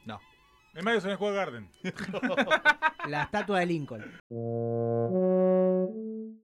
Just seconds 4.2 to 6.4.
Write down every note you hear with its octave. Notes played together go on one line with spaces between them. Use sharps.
A#2
F#3
A3